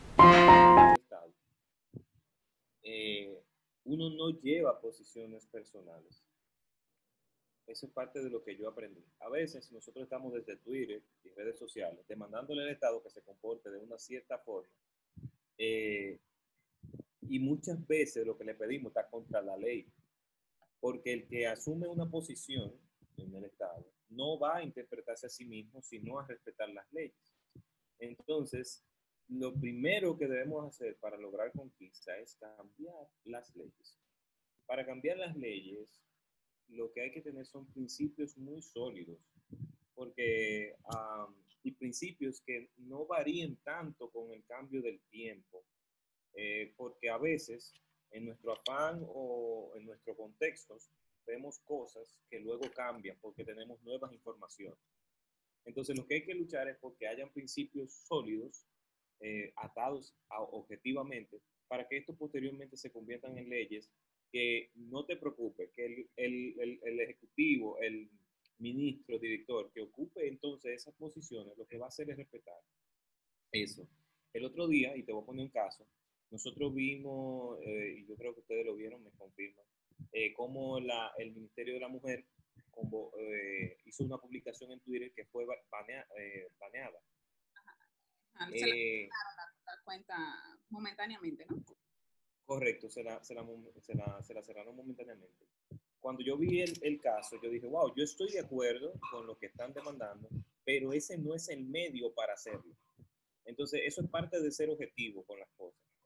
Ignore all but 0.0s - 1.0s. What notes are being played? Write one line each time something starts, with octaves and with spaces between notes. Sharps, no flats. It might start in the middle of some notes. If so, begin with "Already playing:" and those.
F3 C6
A#5
G#5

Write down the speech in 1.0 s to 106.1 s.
Estado, eh, uno no lleva posiciones personales. Eso es parte de lo que yo aprendí. A veces nosotros estamos desde Twitter y redes sociales demandándole al Estado que se comporte de una cierta forma. Eh, y muchas veces lo que le pedimos está contra la ley. Porque el que asume una posición en el Estado no va a interpretarse a sí mismo, sino a respetar las leyes. Entonces, lo primero que debemos hacer para lograr conquista es cambiar las leyes. para cambiar las leyes, lo que hay que tener son principios muy sólidos, porque, y principios que no varíen tanto con el cambio del tiempo, eh, porque a veces en nuestro afán o en nuestro contexto vemos cosas que luego cambian porque tenemos nuevas informaciones. Entonces, lo que hay que luchar es porque hayan principios sólidos, eh, atados objetivamente, para que estos posteriormente se conviertan en leyes que no te preocupe, que el, el, el, ejecutivo, el ministro, director, que ocupe entonces esas posiciones, lo que va a hacer es respetar eso. El otro día, y te voy a poner un caso, nosotros vimos, eh, y yo creo que ustedes lo vieron, me confirman, eh, cómo la, el Ministerio de la Mujer eh, hizo una publicación en Twitter que fue eh, baneada. Ajá. Se eh, la, cuenta momentáneamente, ¿no? Correcto, se la, se la, se la, se la cerraron momentáneamente. Cuando yo vi el, el, caso, yo dije, wow, yo estoy de acuerdo con lo que están demandando, pero ese no es el medio para hacerlo. Entonces, eso es parte de ser objetivo con las cosas.